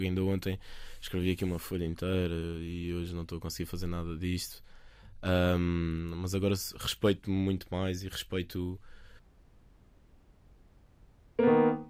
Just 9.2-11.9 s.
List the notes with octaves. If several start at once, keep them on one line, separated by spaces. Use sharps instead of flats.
D#3 A#3 B3